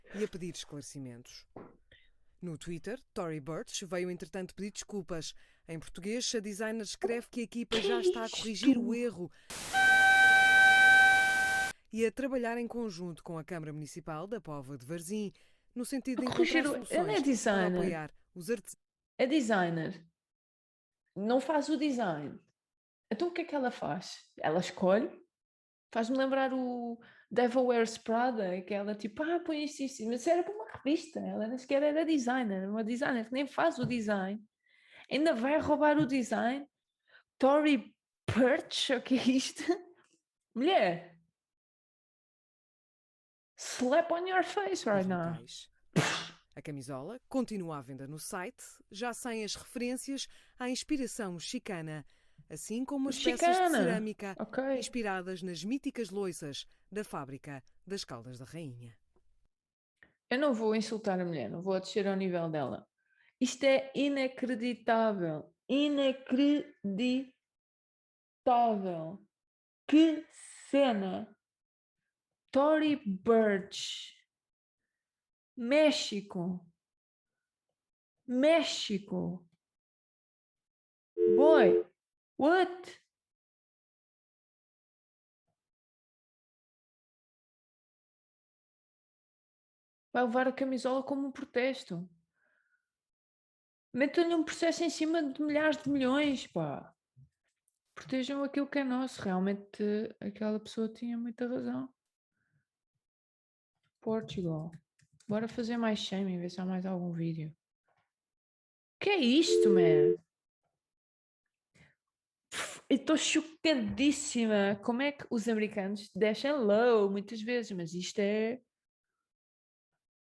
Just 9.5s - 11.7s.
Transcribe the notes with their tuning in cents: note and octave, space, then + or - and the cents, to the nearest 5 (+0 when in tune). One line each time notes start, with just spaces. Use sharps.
E5 -40 G5 -25